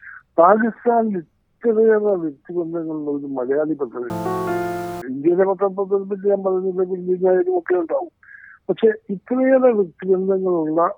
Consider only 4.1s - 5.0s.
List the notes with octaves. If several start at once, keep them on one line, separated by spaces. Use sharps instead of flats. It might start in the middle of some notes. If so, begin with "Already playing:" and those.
Already playing: A2 F3
F#4
F4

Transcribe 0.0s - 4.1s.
പാകിസ്ഥാനിൽ ഇത്രയേറെ വ്യക്തിബന്ധങ്ങളുള്ള ഒരു മലയാളി പത്രം.